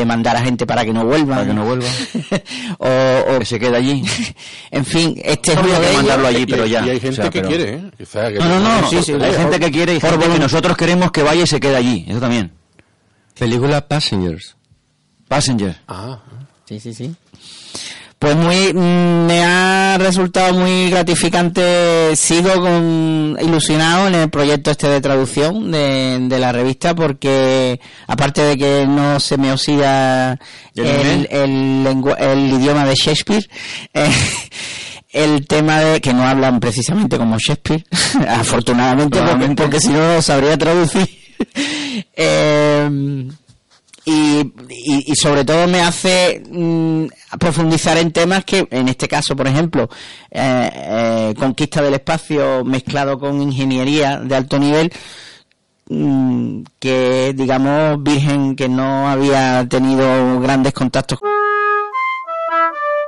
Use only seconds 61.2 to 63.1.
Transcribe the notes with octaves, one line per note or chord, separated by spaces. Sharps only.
G#4
C6
E5
E4
D5